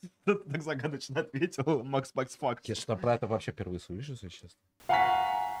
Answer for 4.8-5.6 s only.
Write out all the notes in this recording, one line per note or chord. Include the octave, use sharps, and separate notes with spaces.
F5 F#5 G#5 A#5 C#6 B6